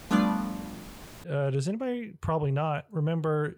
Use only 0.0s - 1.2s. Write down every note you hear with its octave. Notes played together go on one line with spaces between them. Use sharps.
F3 G3 A3 B3 D4 D5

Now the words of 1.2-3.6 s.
Uh, does anybody probably not remember